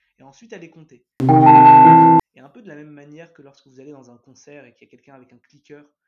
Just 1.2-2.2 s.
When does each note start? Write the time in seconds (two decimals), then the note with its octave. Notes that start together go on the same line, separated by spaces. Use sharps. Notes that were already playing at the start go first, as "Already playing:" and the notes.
Already playing: C3 C4
1.29 D#3 G5
1.46 A5
1.56 C4
1.65 A5
1.84 E3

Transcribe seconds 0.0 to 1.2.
et ensuite à les compter.